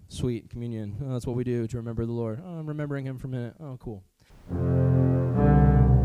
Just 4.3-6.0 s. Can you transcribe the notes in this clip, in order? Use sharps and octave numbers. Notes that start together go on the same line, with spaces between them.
F2 C3
C2 B2 D3